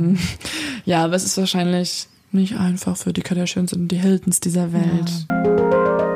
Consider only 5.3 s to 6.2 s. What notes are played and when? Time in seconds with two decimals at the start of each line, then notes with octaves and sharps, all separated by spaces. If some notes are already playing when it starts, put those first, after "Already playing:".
Already playing: F3 G#3 C4 F5
5.45 G#4
5.58 A#4
5.72 C5
5.86 D5
5.99 D#5